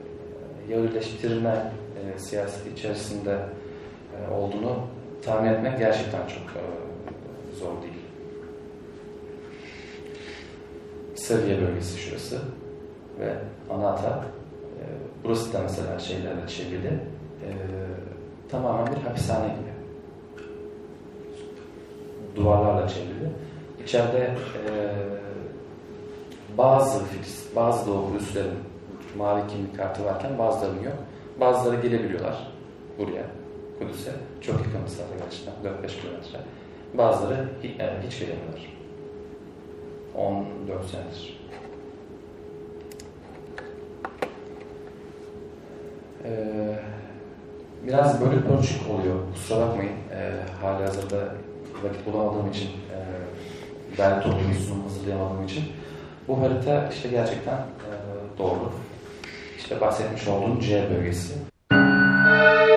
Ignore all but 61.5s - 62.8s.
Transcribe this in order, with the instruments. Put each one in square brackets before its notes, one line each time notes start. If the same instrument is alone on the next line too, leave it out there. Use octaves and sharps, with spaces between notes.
[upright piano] C2 C#3 F7 [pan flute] F#6
[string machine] A4 D#5